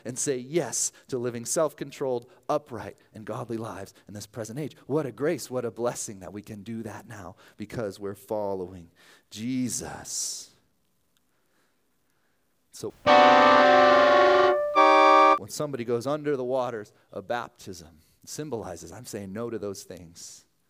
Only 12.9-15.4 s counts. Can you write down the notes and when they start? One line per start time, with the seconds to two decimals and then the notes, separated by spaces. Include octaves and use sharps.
13.07 B3 C4 D4 F#4 G4 D5
13.90 C#4 F4 F5
14.76 D#4 G4 C#5 D6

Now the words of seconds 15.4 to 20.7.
when somebody goes under the waters of baptism, symbolizes I'm saying no to those things.